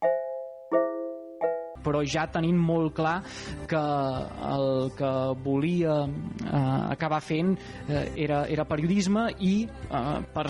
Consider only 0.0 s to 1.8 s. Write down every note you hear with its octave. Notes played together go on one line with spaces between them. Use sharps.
C5 E5 G#5
E4 G#4 C5 E5
B4 E5 G#5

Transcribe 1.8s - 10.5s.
però ja tenint molt clar que el que volia eh, acabar fent eh, era, era periodisme i, eh, per